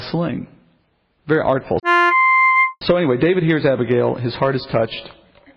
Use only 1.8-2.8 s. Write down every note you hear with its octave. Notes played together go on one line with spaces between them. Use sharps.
F4
C6